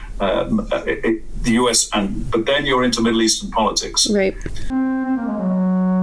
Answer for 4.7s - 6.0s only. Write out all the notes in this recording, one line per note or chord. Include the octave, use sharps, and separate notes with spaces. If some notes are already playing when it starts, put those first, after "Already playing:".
Already playing: C4
C4
A#3
G#3
F#3
F#3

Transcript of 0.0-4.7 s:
um, uh, it, the US, and but then you're into Middle Eastern politics. Right.